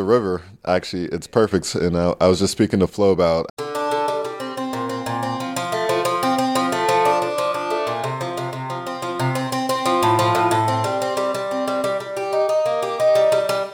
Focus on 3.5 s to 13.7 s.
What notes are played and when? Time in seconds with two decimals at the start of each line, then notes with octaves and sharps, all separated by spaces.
3.59 D3
3.75 D4
3.91 D3
4.08 G3
4.25 G3
4.40 C4
4.57 C4
4.73 A#2
4.89 C4
5.06 A#2
5.23 C4
5.40 F3
5.56 F3
5.72 A3
5.89 F3
6.05 F3
6.23 C4
6.38 C4
6.55 F3
6.72 A3
6.89 F3
7.05 D4
7.22 D4
7.38 F3
7.54 D4
7.70 A3
7.87 A#2
8.04 C3
8.21 F3
8.37 C3
8.53 C3
8.70 F3
8.87 C4
9.02 F3
9.20 C3
9.35 C4
9.52 C4
9.69 C4
9.86 F3
10.03 A2
10.19 F3
10.35 A2
10.51 A2
10.68 C4
10.84 G3
11.02 C4
11.17 G3
11.34 G3
11.51 C4
11.68 G3
11.84 G3
12.00 G3
12.17 G4
12.33 D#4
12.49 D#4
12.66 A#3
12.82 G4
13.00 D#4
13.15 G3
13.32 G3
13.49 G3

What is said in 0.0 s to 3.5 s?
river. Actually, it's perfect. And I, I was just speaking to Flo about